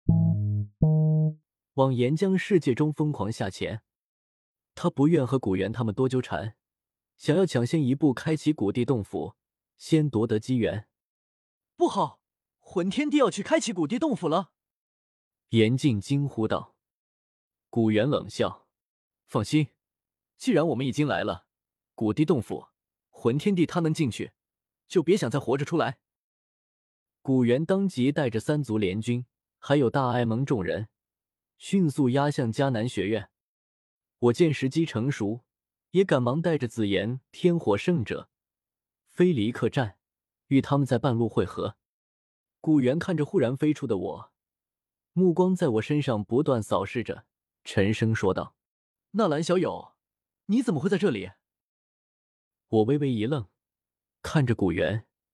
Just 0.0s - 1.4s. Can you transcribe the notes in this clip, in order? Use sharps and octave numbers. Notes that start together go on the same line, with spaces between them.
G#2 E3
D#3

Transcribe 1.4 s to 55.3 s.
往岩浆世界中疯狂下潜。他不愿和古元他们多纠缠，想要抢先一步开启古地洞府，先夺得机缘。不好，魂天帝要去开启古地洞府了！严禁惊呼道。古元冷笑：“放心，既然我们已经来了，古地洞府。”魂天帝他能进去，就别想再活着出来。古元当即带着三族联军，还有大艾蒙众人，迅速压向迦南学院。我见时机成熟，也赶忙带着紫炎、天火圣者飞离客栈，与他们在半路会合。古元看着忽然飞出的我，目光在我身上不断扫视着，沉声说道：“纳兰小友，你怎么会在这里？”我微微一愣，看着古元，